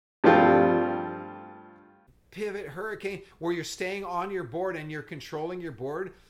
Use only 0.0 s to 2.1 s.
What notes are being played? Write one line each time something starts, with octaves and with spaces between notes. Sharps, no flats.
G2 F3 G3 A3 C4 F4